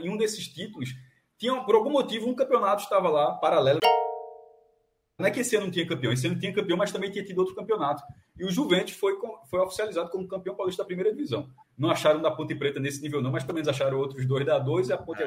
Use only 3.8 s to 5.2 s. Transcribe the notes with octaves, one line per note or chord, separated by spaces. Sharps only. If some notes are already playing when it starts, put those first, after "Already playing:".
A4 A#4 D#5 F5 F#5 A#5